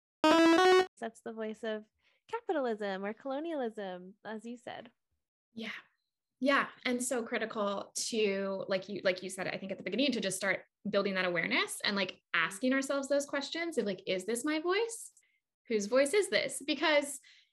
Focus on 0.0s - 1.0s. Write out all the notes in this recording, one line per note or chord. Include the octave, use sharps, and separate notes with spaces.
D#4
E4
F#4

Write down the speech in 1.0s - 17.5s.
That's the voice of capitalism or colonialism, as you said. Yeah. Yeah. And so critical to like you, like you said, I think at the beginning to just start building that awareness and like asking ourselves those questions of like, is this my voice? Whose voice is this? Because